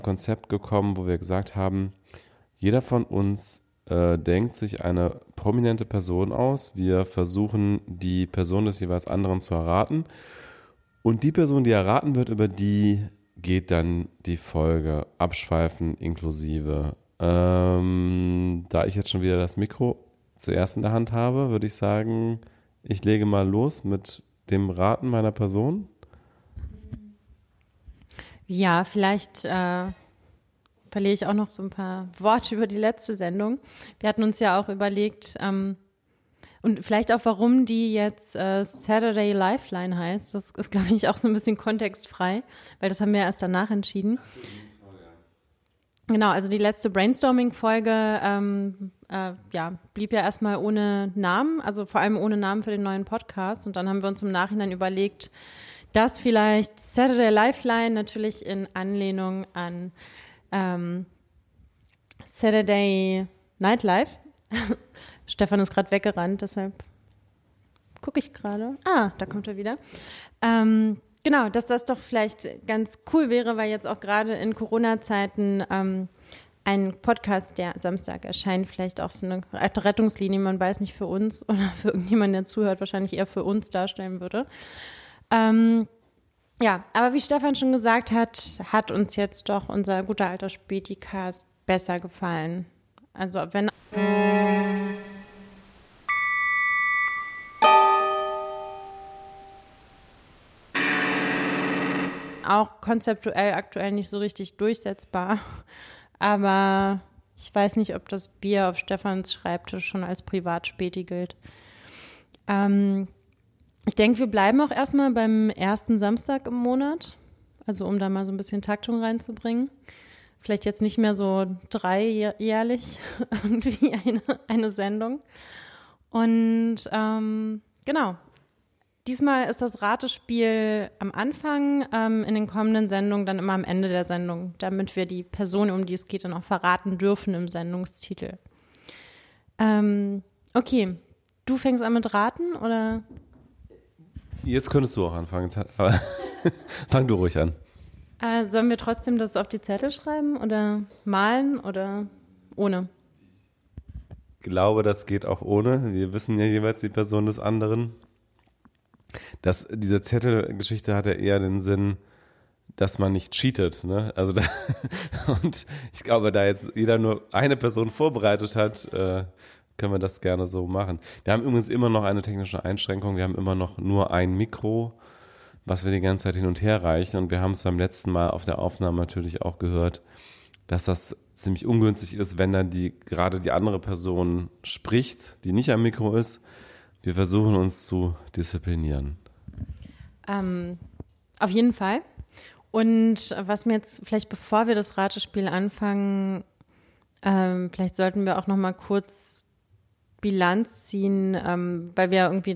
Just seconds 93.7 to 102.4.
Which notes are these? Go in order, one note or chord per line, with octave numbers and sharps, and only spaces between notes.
G3 G#3
D6 B6 C#7
G4 D#5 A5
F#2 D3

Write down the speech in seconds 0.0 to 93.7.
Konzept gekommen, wo wir gesagt haben, jeder von uns äh, denkt sich eine prominente Person aus. Wir versuchen, die Person des jeweils anderen zu erraten. Und die Person, die erraten wird, über die geht dann die Folge abschweifen inklusive. Ähm, da ich jetzt schon wieder das Mikro zuerst in der Hand habe, würde ich sagen, ich lege mal los mit dem Raten meiner Person. Ja, vielleicht äh, verliere ich auch noch so ein paar Worte über die letzte Sendung. Wir hatten uns ja auch überlegt, ähm, und vielleicht auch, warum die jetzt äh, Saturday Lifeline heißt. Das ist, glaube ich, auch so ein bisschen kontextfrei, weil das haben wir erst danach entschieden. Genau, also die letzte Brainstorming-Folge ähm, äh, ja, blieb ja erstmal ohne Namen, also vor allem ohne Namen für den neuen Podcast. Und dann haben wir uns im Nachhinein überlegt, dass vielleicht Saturday Lifeline natürlich in Anlehnung an ähm, Saturday Nightlife. Stefan ist gerade weggerannt, deshalb gucke ich gerade. Ah, da kommt er wieder. Ähm, Genau, dass das doch vielleicht ganz cool wäre, weil jetzt auch gerade in Corona-Zeiten ähm, ein Podcast, der Samstag erscheint, vielleicht auch so eine Rettungslinie, man weiß nicht für uns oder für irgendjemanden, der zuhört, wahrscheinlich eher für uns darstellen würde. Ähm, ja, aber wie Stefan schon gesagt hat, hat uns jetzt doch unser guter alter Späticast besser gefallen. Also wenn